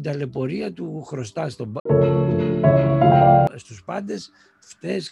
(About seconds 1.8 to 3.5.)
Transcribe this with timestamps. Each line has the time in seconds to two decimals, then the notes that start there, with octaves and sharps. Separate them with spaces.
1.85 A#4
1.89 C#2 C#3 F3 A3 A4 C#5
2.27 G2 F3 A3
2.63 C#2 C#3 E3 C#5 E5
3.01 C#2 C#3 F3 A3 F5
3.11 G5
3.21 D5 F5